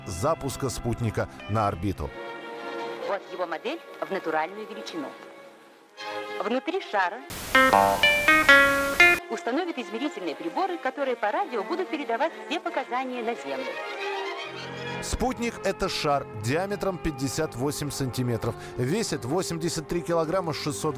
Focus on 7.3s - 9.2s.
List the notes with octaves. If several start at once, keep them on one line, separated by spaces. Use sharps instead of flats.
C4
G2
D5
D#4
C#4
F4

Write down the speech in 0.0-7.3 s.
запуска спутника на орбиту. Вот его модель в натуральную величину. Внутри шара